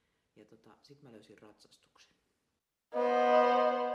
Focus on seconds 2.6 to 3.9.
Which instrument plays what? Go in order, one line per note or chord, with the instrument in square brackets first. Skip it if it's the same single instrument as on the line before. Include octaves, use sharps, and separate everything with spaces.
[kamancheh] B3 C5 [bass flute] D#5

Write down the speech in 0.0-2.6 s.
Ja tota, sitten mä löysin ratsastuksen.